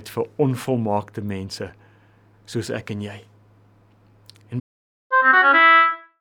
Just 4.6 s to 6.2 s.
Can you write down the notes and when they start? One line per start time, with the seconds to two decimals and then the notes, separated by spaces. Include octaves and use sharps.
5.12 C5
5.22 C4
5.33 F#4
5.43 C#4
5.53 E4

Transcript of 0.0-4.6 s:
het vir onvolmaakte mense soos ek en jy. En